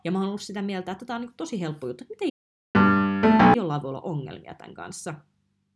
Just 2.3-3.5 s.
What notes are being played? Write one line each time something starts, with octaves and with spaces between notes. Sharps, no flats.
G2
A3
B1